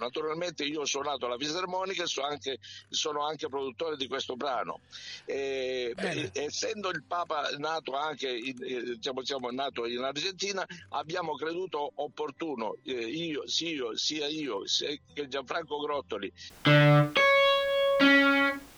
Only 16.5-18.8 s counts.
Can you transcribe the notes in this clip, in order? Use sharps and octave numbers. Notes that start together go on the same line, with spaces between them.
D3
C#5
C#4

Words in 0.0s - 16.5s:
Naturalmente io ho suonato la fisarmonica e so anche- sono anche produttore di questo brano. Eh, beh, essendo il Papa nato anche in, eh, diciamo, siamo nato in Argentina, abbiamo creduto opportuno, eh, io, sia io, sia io, sia che Gianfranco Grottoli,